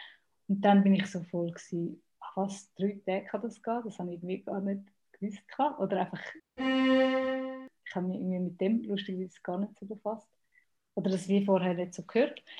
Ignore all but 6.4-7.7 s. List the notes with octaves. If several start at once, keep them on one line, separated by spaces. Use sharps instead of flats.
C4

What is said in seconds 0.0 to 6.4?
Und dann bin ich so voll gewesen, ach was, drei Tage kann das gehen? Das habe ich irgendwie gar nicht gewusst. Oder einfach,